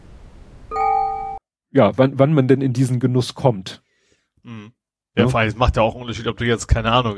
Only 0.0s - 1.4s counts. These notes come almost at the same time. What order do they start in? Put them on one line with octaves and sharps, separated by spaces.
A4 G5 G#5